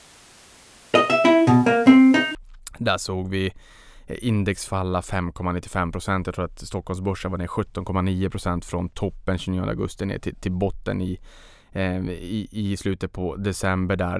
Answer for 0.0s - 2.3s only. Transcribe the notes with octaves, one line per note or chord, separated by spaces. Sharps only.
D#5
E5
E4
B2
A#3
C4
D#4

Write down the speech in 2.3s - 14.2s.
Där såg vi index falla 5,95 procent. Jag tror att Stockholmsbörsen var ner 17,9 procent från toppen 29 augusti ner till, till botten i, eh, i, i, slutet på december där.